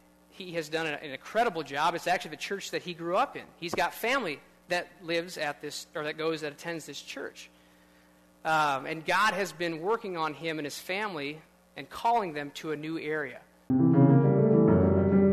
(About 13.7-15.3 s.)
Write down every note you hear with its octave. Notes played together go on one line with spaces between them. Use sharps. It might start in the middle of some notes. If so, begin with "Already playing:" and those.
Already playing: C3
E3
C#3
A#3
G3
A3
E3
F#2
G3
G3
G3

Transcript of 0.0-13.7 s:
he has done an incredible job. It's actually the church that he grew up in. He's got family that lives at this, or that goes, that attends this church. Um, and God has been working on him and his family and calling them to a new area.